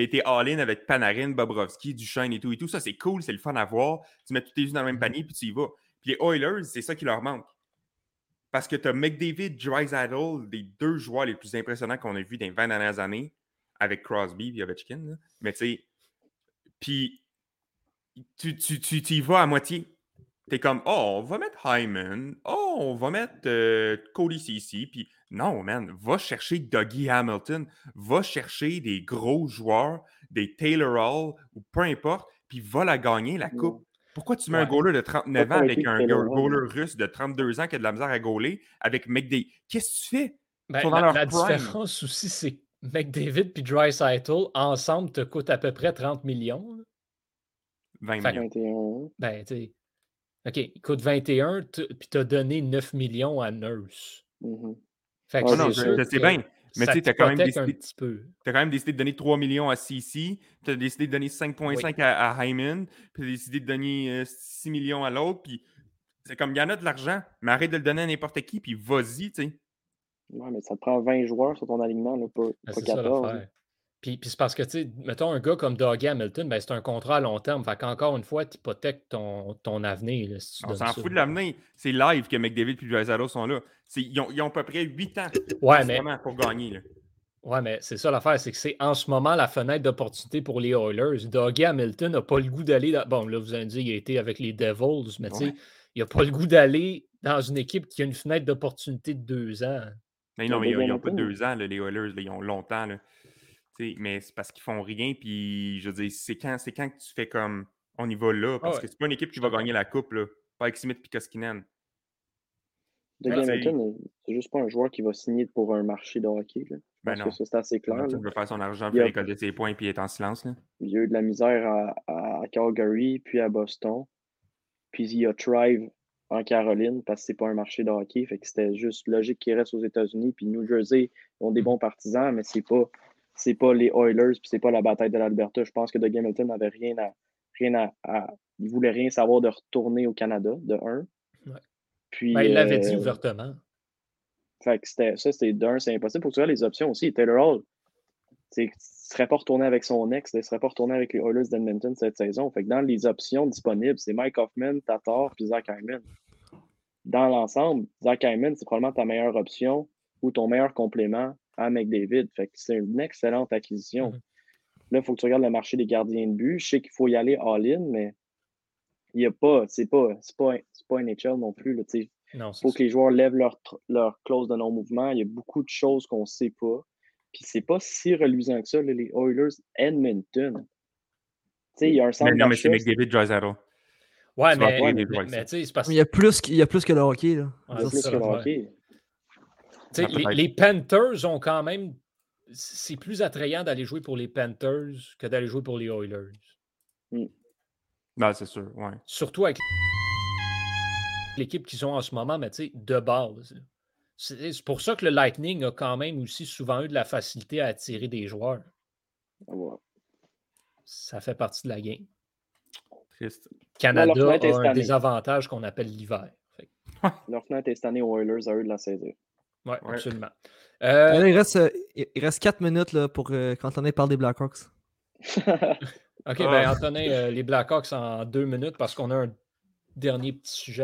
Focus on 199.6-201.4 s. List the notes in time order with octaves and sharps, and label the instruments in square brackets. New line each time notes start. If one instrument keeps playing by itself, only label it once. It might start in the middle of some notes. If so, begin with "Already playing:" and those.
Already playing: [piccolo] B5
[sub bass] F2
[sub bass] G2 [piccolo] C6
[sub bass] G2
[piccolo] G#5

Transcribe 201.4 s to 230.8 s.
l'équipe qu'ils ont en ce moment, mais tu sais, de base. C'est pour ça que le Lightning a quand même aussi souvent eu de la facilité à attirer des joueurs. Ça fait partie de la game. Triste. Canada a un désavantage qu'on appelle l'hiver. Leur fenêtre est cette année aux Oilers à eux de la saison. Oui, absolument. Euh, il, reste, euh, il reste 4 minutes là, pour euh, quand on parle des Blackhawks. OK, ben ah. Antonin, les Blackhawks en 2 minutes parce qu'on a un dernier petit sujet